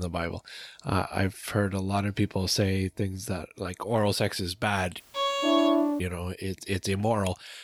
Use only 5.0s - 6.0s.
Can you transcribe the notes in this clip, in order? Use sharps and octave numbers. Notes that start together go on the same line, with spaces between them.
C#5
D4 E4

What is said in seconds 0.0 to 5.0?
the Bible. Uh, I've heard a lot of people say things that like oral sex is bad,